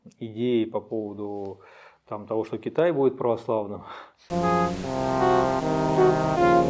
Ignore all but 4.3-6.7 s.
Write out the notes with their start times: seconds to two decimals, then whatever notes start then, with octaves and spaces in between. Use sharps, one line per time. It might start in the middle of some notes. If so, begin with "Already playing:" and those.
Already playing: F#2 F3
4.43 G#4
4.82 C2 C3 F3
5.20 F#4
5.59 C2 C3 D#3
5.97 F#4
6.36 D#2 C#3 F3 F4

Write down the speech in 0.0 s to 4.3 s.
идеи по поводу там, того, что Китай будет православным,